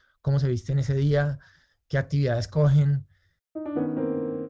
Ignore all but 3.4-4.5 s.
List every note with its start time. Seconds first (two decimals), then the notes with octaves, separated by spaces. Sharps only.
3.55 D#4
3.66 D4
3.75 D#3 B3 C#4
3.97 A#3 C4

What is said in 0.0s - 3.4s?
cómo se viste en ese día, qué actividades cogen,